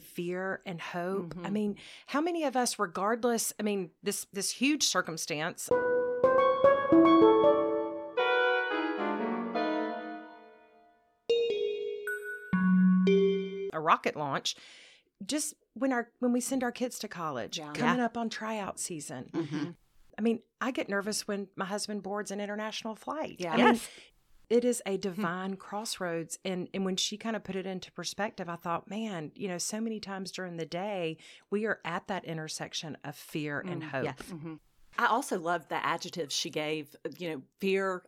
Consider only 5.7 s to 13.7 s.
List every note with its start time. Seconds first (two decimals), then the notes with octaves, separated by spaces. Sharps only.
5.71 B4
6.24 C5
6.38 C#6
6.64 C#5
6.92 E4
7.05 C#6
7.22 A4
7.44 D5
8.17 F#4 A#4 B4
8.71 D#4 E4 G#4
8.98 G#3 D4 F4 F#4
9.19 F#3 A3 A#3
9.55 A3 D#4 B4 F5
11.30 A#4
11.50 G#4
12.07 F#6
12.53 F#3
13.07 G4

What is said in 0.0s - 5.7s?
fear and hope, mm-hmm. I mean, how many of us, regardless, I mean, this this huge circumstance,